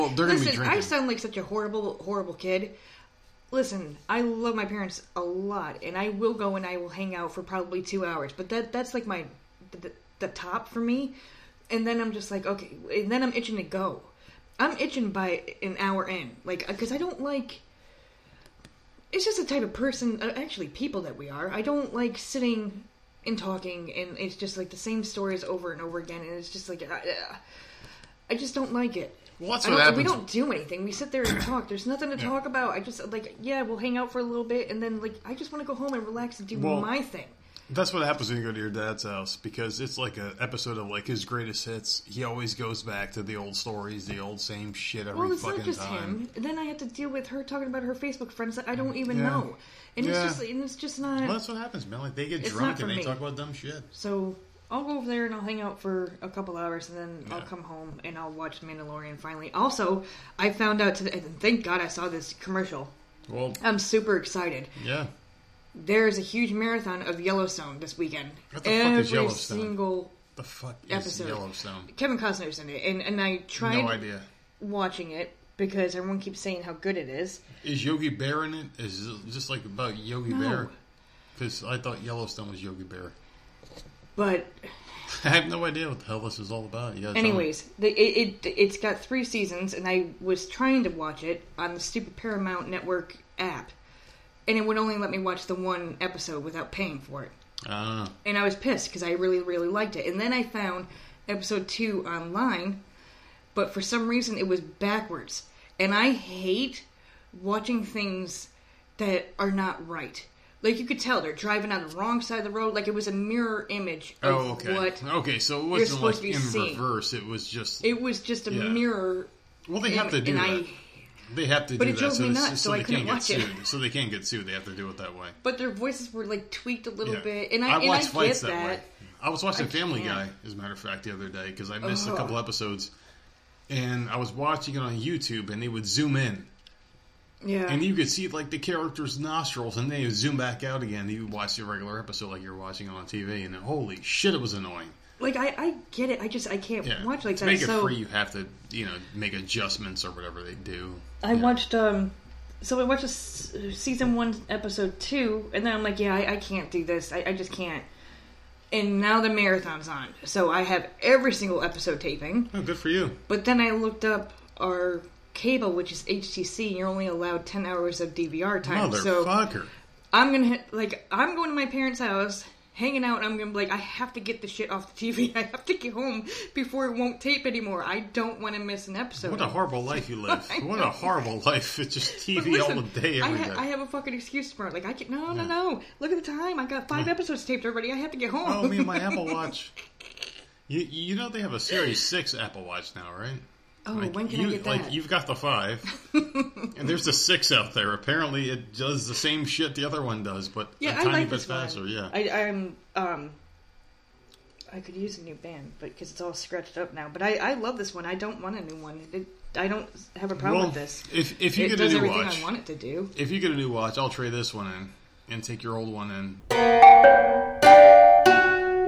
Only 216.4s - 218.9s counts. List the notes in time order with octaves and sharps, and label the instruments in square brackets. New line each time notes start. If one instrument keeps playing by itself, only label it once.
[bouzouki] A#3 B3
[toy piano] G5
C#5
[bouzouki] D4 F5 G5
F#4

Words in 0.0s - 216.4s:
well, they're gonna be Listen, I sound like such a horrible horrible kid. Listen, I love my parents a lot, and I will go and I will hang out for probably two hours. But that that's like my the, the top for me. And then I'm just like, okay, and then I'm itching to go. I'm itching by an hour in, like because I don't like. It's just the type of person, uh, actually, people that we are. I don't like sitting and talking, and it's just like the same stories over and over again, and it's just like, uh, uh, I just don't like it. Well, that's I what happens. We don't do anything. We sit there and talk. There's nothing to Yeah. talk about. I just like, yeah, we'll hang out for a little bit, and then like, I just want to go home and relax and do Well, my thing. That's what happens when you go to your dad's house because it's like an episode of like his greatest hits. He always goes back to the old stories, the old same shit every Well, it's fucking not just time. him. Then I have to deal with her talking about her Facebook friends that I don't even Yeah. know, and Yeah. it's just and it's just not. Well, that's what happens, man. Like they get drunk and they me. talk about dumb shit. So I'll go over there and I'll hang out for a couple hours, and then I'll come home and I'll watch Mandalorian. Finally, also I found out today, and thank God I saw this commercial. Well, I'm super excited. yeah. There's a huge marathon of Yellowstone this weekend. What the fuck Every is Yellowstone? single The fuck is Episode. Yellowstone? Kevin Costner's in it, and and I tried No idea. watching it because everyone keeps saying how good it is. Is Yogi Bear in it? Is it just like about Yogi No. Bear? Because I thought Yellowstone was Yogi Bear. But I have no idea what the hell this is all about. You gotta tell me. Anyways, the, it, it it's got three seasons, and I was trying to watch it on the stupid Paramount Network app, and it would only let me watch the one episode without paying for it. Ah, And I was pissed because I really really liked it. And then I found episode two online, but for some reason it was backwards, and I hate watching things that are not right. Like you could tell they're driving on the wrong side of the road. Like it was a mirror image of oh, okay. what okay, so it wasn't supposed like to be in seeing. reverse. It was just. it was. Just a Yeah. mirror well, they have to and, do and that. I They have to But do it that drove so, me nuts, so so I they couldn't can't get watch it. sued. So they can't get sued. They have to do it that way. But their voices were like tweaked a little Yeah. bit, and I, and I watch get fights that. way. I was watching I Family can't. Guy, as a matter of fact, the other day because I missed a couple episodes, and I was watching it on YouTube, and they would zoom in, Yeah, and you could see like the character's nostrils, and they would zoom back out again. You would watch the regular episode like you're watching it on TV, and holy shit, it was annoying. Like I, I get it. I just I can't Yeah, watch like to that. make it so free, you have to you know make adjustments or whatever they do. I Yeah. watched um. So I watched a s- season one, episode two, and then I'm like, yeah, I, I can't do this. I, I just can't. And now the marathon's on, so I have every single episode taping. Oh, good for you. But then I looked up our cable, which is HTC. And you're only allowed ten hours of DVR time. So Motherfucker. I'm gonna hit, like I'm going to my parents' house, hanging out, and I'm gonna be like, I have to get the shit off the TV. I have to get home before it won't tape anymore. I don't want to miss an episode. What a horrible life you live. What a horrible life. It's just TV all the day, I, every day. ha- I have a fucking excuse tomorrow. Like I can no, no, no. Look at the time. I got five episodes taped already. I have to get oh, home. Oh, me and my Apple Watch. You, you know they have a Series 6 Apple Watch now, right? Oh, Like, when can you, I get that? Like, you've got the 5, and there's the 6 out there. Apparently it does the same shit the other one does, but yeah, a I tiny like bit faster, one. yeah. I, I'm um. I could use a new band, but because it's all scratched up now. But I, I love this one. I don't want a new one. It, I don't have a problem well, with this. if, if you it get does a new everything watch, I want it to do. if you get a new watch, I'll trade this one in and take your old one in.